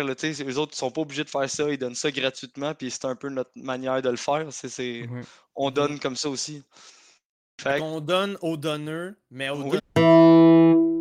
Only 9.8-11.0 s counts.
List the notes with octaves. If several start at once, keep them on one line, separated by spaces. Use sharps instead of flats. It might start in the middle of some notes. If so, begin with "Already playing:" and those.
E3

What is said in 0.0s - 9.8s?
Là, les autres, ils sont pas obligés de faire ça. Ils donnent ça gratuitement. Puis c'est un peu notre manière de le faire. C'est, c'est- Ouais. On donne comme ça aussi. Fait On donne aux donneurs, mais aux Oui.